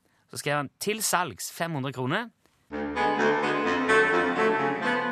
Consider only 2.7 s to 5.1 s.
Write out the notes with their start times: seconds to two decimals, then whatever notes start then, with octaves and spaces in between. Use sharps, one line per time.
2.71 D2
2.95 D3 G#3 B3
3.18 D2
3.41 D3 G#3 B3
3.64 F2
3.88 D3 F#3 A3
4.11 F2
4.34 D3 F#3 A3
4.58 C#3
4.81 F3 B3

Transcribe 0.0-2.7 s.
Så skrev han 'til salgs 500 kroner'.